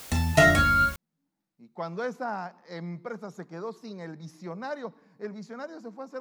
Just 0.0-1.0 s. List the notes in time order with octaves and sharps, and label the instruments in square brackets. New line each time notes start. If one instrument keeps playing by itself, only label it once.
[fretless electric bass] E2 [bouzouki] A5
[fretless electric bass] E1 F2 D3 [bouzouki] E5 F5 [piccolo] A#6
[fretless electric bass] F#1 D2 [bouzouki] C#5 [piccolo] F6